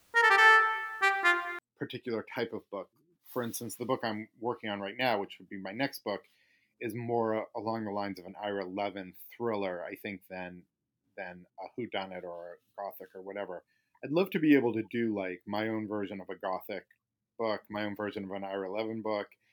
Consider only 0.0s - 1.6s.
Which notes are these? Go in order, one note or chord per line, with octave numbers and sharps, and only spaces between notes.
A#4
A4
G4
A4
G4
F4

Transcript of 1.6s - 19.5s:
particular type of book. For instance, the book I'm working on right now, which would be my next book, is more along the lines of an Ira Levin thriller, I think, than than a whodunit or a gothic or whatever. I'd love to be able to do like my own version of a gothic book, my own version of an Ira Levin book,